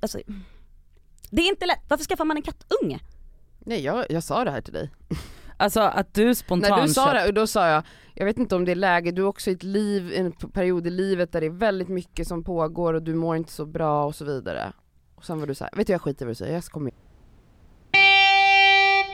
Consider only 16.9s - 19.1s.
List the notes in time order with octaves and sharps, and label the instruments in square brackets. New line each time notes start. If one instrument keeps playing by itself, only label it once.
[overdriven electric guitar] G4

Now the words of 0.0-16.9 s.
Alltså, det är inte lätt, varför skaffar man en kattunge? Nej jag, jag sa det här till dig. Alltså att du spontant När du sa det, och då sa jag, jag vet inte om det är läge, du är också i ett liv, en period i livet där det är väldigt mycket som pågår och du mår inte så bra och så vidare. Och sen var du såhär, vet du jag skiter i vad du säger, jag kommer